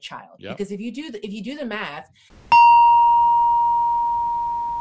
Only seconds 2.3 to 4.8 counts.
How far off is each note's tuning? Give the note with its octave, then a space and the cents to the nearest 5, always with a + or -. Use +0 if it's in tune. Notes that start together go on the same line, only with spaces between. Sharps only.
A#5 +20